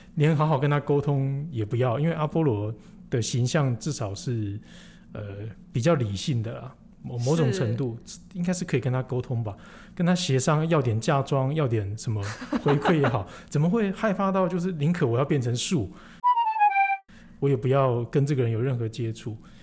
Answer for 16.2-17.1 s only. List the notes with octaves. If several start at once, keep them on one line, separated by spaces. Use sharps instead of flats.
B5
A#5
A5
G#5
G5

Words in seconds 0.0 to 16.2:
连好好跟他沟通也不要？因为阿波罗的形象至少是呃比较理性的啦，某某种程度应该是可以跟他沟通吧，跟他协商要点嫁妆，要点什么回馈也好，怎么会害怕到就是宁可我要变成树，